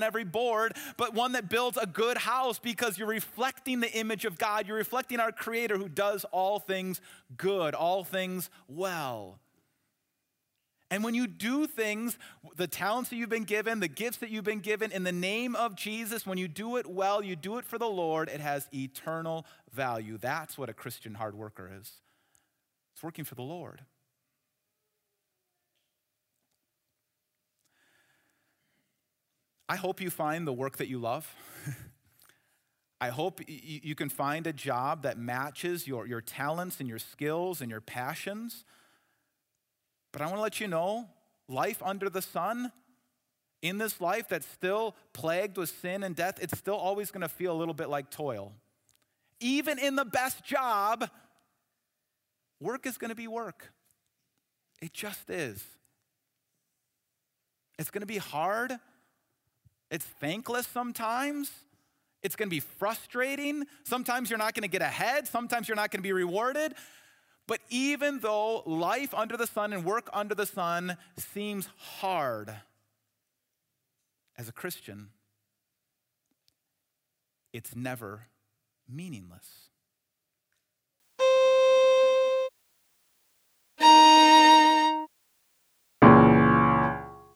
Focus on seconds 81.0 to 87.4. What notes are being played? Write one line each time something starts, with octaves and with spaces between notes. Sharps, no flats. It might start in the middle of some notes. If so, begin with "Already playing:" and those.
C5
D#4 A#5
C#2 A#2 E3